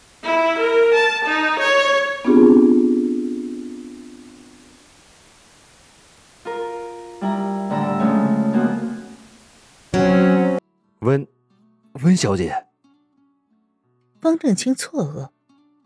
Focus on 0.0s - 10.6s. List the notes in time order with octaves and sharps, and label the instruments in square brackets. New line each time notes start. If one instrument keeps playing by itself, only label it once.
[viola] E4
A#4
A5
D#4
C#5
[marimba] B3 C4 D4 F4 G4 G#4
[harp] F4 A#4
G3 E4 A#5
A2 D3 G3 A#5 B5 E6
C#3 F3 G#3 A3 C#4
G#3 A#3 B3 F#4
[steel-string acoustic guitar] F#3 [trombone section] C4 C#4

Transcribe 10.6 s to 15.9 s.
温，温小姐。方正清错愕。